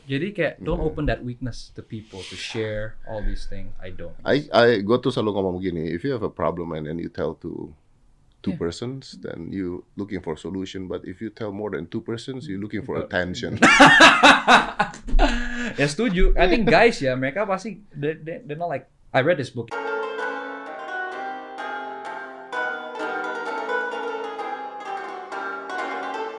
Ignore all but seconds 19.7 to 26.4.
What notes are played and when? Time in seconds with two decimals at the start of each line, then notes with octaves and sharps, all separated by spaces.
19.71 F3 A3 C#4 A#4
19.87 A4
20.03 C5
20.18 F3 A3 C#4 B4
20.66 C3 D#3
20.79 F4
20.88 F#4
21.11 C3 D#3 G3 C4 G4
21.58 C3 F3 A3 G#4
22.05 C3 F3
22.52 D#3 G3 B3 B4
22.95 A4
22.99 D#3 G3 B3 A#4
23.24 B4
23.35 A#4
23.45 E3 A3 C#4 A4
23.58 A#4
23.69 B4
23.81 B4
23.91 E3 A3 C#4 A#4
24.03 A#4
24.07 A4
24.24 G#4
24.39 E3 G3 C4 G#4
24.80 G#4
24.85 E3 G3 C4 G4
24.97 F#4
25.04 F4
25.08 F#4
25.32 E3 G3 A#3 C#4 E4
25.69 F#4
25.78 E3 G3 A#3 C#4 F4
25.91 F#4
26.03 G4
26.14 A4